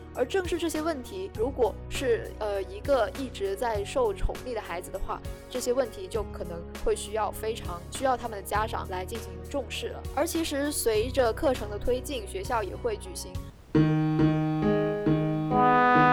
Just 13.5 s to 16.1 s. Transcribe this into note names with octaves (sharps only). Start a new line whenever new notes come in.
D#3
D#3
G#3
D#3
G#3 B3
D#3